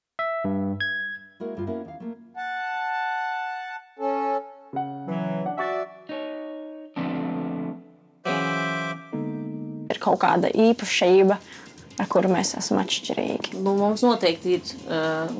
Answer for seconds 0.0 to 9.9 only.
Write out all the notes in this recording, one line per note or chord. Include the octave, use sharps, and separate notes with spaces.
E5
G2
G#6
G#3 A#3 E4 F#4 A#4
D2 G2 F4
A#3 B3 C#4 E4 F#4 A#4
D#2 F5
A3 A#3
F#5 A5
C#4 A4
C#3 F#5
E3 F#3
D4 F#5
F#4 D5 E5 G#5 C#6 A6
D#4 C#5
D3 F3 A3 B3 C4 D4
C#3 E3 F#3 C5 E5 D6
D3 G#3 A#3 B3 D#4 A4